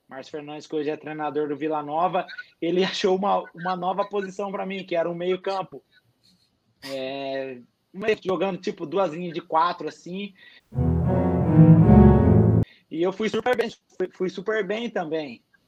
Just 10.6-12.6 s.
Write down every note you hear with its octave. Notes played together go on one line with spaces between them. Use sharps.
E2 B2
F2 B2 F#3
A2 D#3 E3
C#2 A#2 F#3 G#3 A3
A1 F2